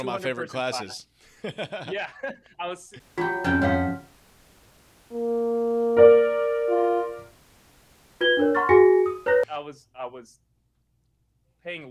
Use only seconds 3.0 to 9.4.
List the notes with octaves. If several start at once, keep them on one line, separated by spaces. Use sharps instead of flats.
F#3 F4 G4
F2 C#3 G5
F2 F4 C#5 F5 F#5
A#3
A#4 D5
F4
F4 B4 G#6 G7
D4 A#4 C#5
F#5 A#5 C6 C#6 F6 A6
F#4 G#4 G#5 A#6 C#7
D#6
B4 C#5 A#5 F#6 A#6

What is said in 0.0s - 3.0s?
of my favorite classes. Class. yeah, I was,